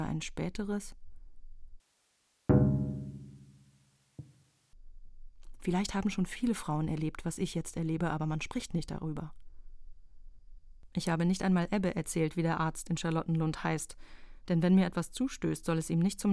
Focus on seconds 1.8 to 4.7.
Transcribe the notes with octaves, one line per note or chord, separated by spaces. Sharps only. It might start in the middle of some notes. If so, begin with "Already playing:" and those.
C#2 G2 B2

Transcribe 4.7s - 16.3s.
Vielleicht haben schon viele Frauen erlebt, was ich jetzt erlebe, aber man spricht nicht darüber. Ich habe nicht einmal Ebbe erzählt, wie der Arzt in Charlottenlund heißt, denn wenn mir etwas zustößt, soll es ihm nicht zum